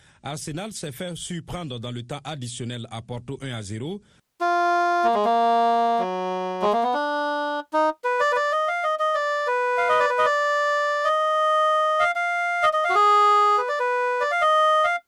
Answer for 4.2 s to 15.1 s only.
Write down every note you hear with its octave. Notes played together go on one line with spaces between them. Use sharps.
F4
A#3
G#3
A#3
F#3
G#3
A#3
B3
D4
D#4
B4
D5
B4
D5
D#5
F5
D#5
D#5
D5
B4
F5
D#5
D5
B4
D#5
D5
D#5
F5
F5
D#5
D#5
F5
F#4
G#4
B4
D5
B4
D5
F5
D#5
F5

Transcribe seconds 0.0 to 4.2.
Arsenal s'est fait surprendre dans le temps additionnel à Porto 1 à 0.